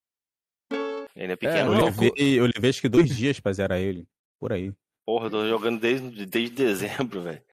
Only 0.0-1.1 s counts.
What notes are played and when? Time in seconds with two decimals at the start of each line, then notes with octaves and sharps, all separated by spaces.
0.71 C#4 A4 C#5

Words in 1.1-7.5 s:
Ele é pequeno, é, eu, levei, eu levei acho que dois dias pra zerar ele. Por aí. Porra, eu tô jogando desde, desde dezembro, velho.